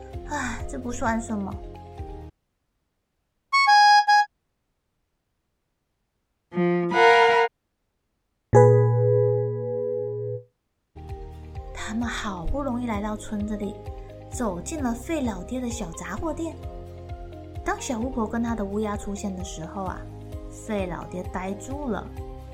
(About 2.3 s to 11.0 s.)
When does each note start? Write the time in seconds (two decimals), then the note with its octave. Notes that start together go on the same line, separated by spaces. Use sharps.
3.53 C#6
3.68 G#5
4.08 G#5
6.52 F3
6.92 A#4 F5 F#5 G#5 B5
8.53 A#2 G#4 B4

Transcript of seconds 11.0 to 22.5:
他们好不容易来到村子里，走进了费老爹的小杂货店。当小巫婆跟他的乌鸦出现的时候啊，费老爹呆住了。